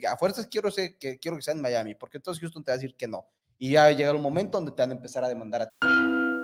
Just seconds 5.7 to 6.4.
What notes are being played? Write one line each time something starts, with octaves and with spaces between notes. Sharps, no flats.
C4 E4 B4 F5 F6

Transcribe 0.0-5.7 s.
que a fuerzas quiero, ser, que, quiero que sea en Miami, porque entonces Houston te va a decir que no y ya va a llegar un momento donde te van a empezar a demandar a